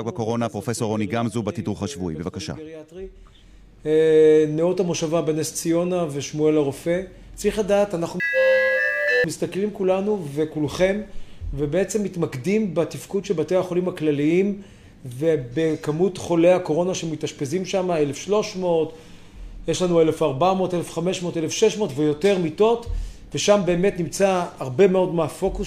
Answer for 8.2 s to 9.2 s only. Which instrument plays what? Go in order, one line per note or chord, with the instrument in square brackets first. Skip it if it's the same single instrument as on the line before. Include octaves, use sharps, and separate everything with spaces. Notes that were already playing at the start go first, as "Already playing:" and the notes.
Already playing: [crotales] G#6 B6 E7
[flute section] C5
D5
[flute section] B4 [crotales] A6 E7